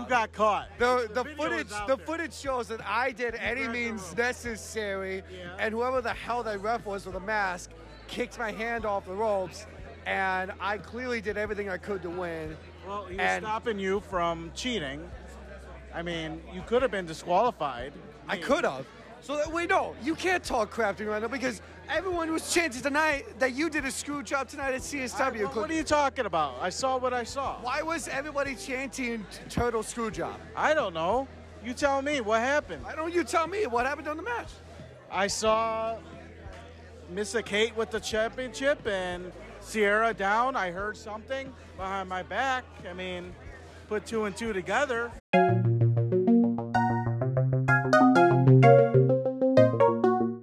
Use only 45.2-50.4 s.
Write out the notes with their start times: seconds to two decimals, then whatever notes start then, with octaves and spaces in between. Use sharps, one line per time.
45.33 F#3 F5 G#5
45.49 A#2
45.64 A#2
45.81 A#2
45.97 A#2
46.12 F#3
46.27 A#3
46.44 A#2
46.58 A#2
46.74 A#2 F#5 A#5
46.90 A#2
47.06 A#2
47.21 C3
47.37 C3
47.53 C3
47.68 C3 F5 G#5
47.84 C3
47.93 D#5 F#5
48.00 C3
48.15 F3 F5 G#5
48.31 C3
48.47 C3
48.63 A#3 C#5 F5
48.78 A#3
48.94 C3
49.09 C4
49.25 C4
49.42 C4
49.57 A#2 C5 D#5
49.73 A#2
49.80 A#4 C#5
49.88 A#2
50.03 A#2 F#4
50.20 A#2